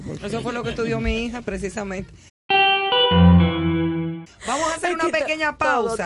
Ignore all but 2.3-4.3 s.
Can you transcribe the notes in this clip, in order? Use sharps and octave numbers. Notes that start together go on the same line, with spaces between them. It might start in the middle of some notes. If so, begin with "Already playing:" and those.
G4
B4
F2
E3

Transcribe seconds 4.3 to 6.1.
Vamos a hacer una pequeña pausa.